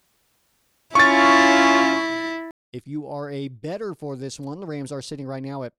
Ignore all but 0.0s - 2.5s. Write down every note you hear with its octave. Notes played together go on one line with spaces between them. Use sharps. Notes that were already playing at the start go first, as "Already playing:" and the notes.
C#4 E4 F4 C#6 A6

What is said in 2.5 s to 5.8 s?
If you are a better for this one, the Rams are sitting right now at